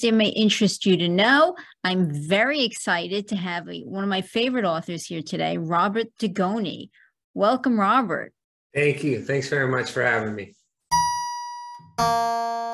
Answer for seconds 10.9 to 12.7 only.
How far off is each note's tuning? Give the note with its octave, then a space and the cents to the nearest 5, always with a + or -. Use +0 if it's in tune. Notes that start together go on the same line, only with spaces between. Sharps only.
B5 -40
A#3 -10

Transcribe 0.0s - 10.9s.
It may interest you to know. I'm very excited to have a, one of my favorite authors here today, Robert Dugoni. Welcome, Robert. Thank you. Thanks very much for having me.